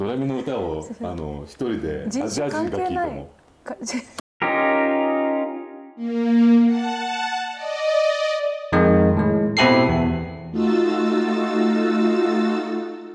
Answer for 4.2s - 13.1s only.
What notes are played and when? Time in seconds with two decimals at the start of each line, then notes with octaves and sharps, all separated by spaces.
4.42 C#4 D#4 F4 G4 A#4
5.96 A#3
6.63 F#5 A5
7.51 D5 D#5
8.72 F2 D#3 G#3
9.17 A2 G#3
9.57 B2 C4 E4 G4 A4 C7
9.89 E2
10.51 A3 D#4 F4 F#4 E6 A6